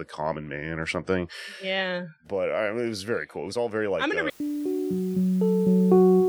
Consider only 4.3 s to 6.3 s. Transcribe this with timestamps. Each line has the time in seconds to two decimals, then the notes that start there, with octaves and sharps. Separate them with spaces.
4.40 D4
4.66 F#4
4.91 F#3
5.16 F#3
5.41 A4
5.67 F#3
5.92 F#4